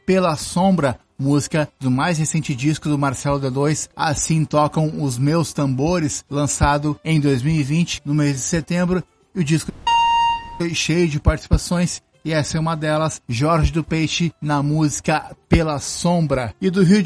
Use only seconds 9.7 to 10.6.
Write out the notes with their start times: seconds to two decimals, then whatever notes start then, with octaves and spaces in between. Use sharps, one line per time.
9.87 A#5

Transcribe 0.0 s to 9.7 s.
Pela Sombra, música do mais recente disco do Marcelo D2, Assim Tocam os Meus Tambores, lançado em 2020, no mês de setembro, e o disco